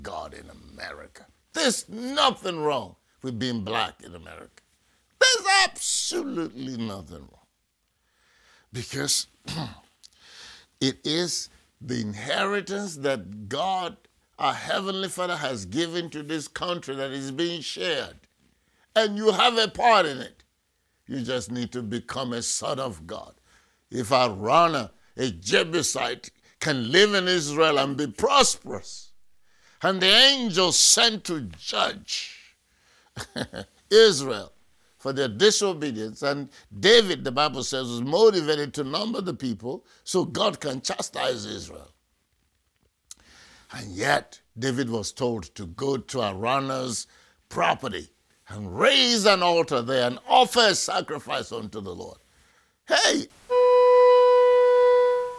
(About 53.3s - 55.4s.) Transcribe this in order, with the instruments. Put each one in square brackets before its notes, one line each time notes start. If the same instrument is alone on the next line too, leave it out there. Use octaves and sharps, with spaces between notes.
[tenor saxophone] B4